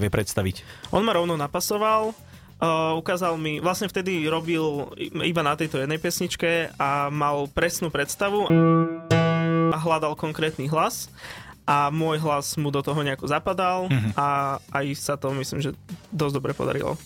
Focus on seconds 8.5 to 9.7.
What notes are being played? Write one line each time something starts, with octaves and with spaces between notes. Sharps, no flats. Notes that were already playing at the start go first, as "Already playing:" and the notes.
Already playing: E3
E3